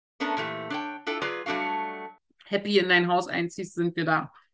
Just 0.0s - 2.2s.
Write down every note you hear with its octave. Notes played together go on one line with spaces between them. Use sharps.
A3 B3 C#4 D4 A#4
A#2 E3 A3 G4
D4 C#5 G5
D4 E4 F4 A4 G5
F#3 F4 G#4 B4 D5
F#3 G3 A3 D4 F#4 F5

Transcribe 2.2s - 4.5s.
happy in dein Haus einziehst, sind wir da